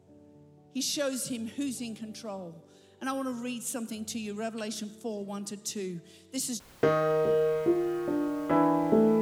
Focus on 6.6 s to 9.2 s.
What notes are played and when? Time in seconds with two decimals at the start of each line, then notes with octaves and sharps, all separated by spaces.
6.83 D#3 D#4 A#4
7.25 A#4
7.66 F4
8.08 D4
8.49 E3 D4 E4
8.92 A3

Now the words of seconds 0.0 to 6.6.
He shows him who's in control. And I want to read something to you Revelation 4 1 to 2. This is